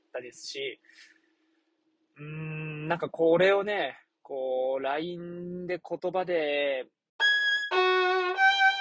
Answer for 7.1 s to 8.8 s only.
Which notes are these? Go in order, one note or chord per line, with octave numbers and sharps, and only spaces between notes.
G#6
F#4
G5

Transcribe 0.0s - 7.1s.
たですし、うーん、なんかこれをね、こう、LINE で言葉で、